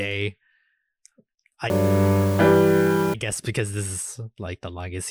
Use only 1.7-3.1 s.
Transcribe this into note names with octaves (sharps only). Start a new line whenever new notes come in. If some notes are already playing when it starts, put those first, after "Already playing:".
Already playing: G2 D3 F#3
E3 G3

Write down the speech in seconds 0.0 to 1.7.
day. I